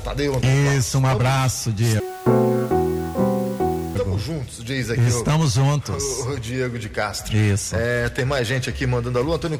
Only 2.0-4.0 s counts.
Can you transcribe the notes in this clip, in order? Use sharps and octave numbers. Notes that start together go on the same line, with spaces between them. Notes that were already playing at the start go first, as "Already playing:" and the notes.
Already playing: F#4
B2 A3 C4
E2 F#4
B2 G3 C4
E2 F#4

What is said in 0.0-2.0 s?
Tadeu. Isso, um abraço, Diego.